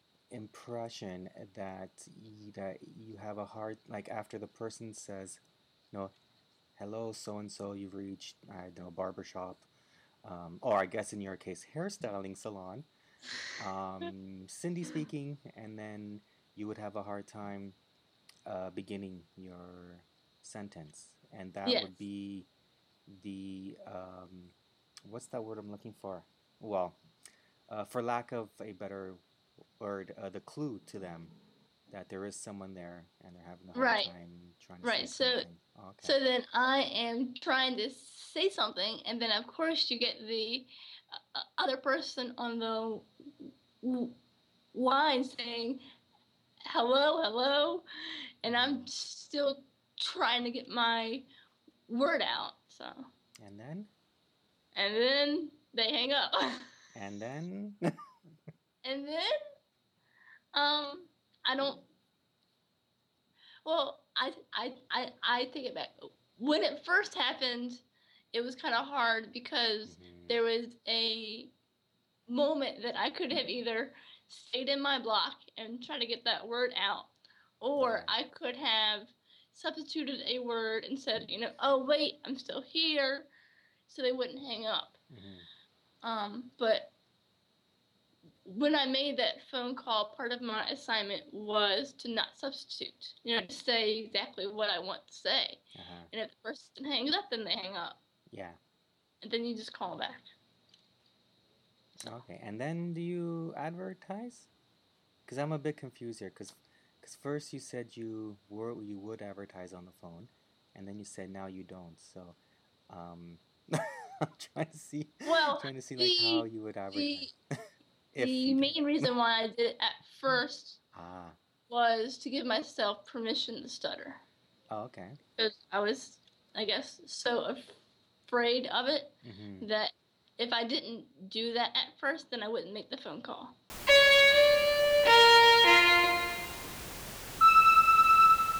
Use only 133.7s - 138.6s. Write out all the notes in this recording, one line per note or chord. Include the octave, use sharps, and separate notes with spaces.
C#5
D5
A#4
F4
E6